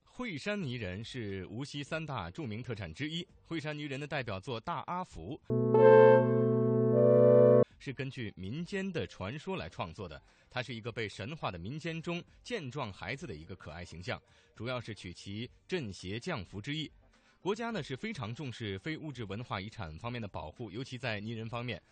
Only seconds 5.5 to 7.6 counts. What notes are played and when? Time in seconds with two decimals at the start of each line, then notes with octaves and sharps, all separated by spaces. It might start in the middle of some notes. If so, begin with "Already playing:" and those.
Already playing: B2 A3
5.75 A4 C5
6.93 B4 D5